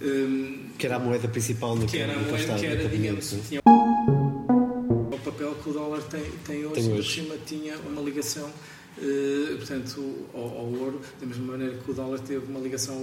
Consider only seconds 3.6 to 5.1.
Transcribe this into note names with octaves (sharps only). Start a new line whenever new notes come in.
A#3 G#5
C#3
B3
A#2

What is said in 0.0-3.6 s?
Um, que era a moeda principal no que era a moeda, que era, digamos, tinha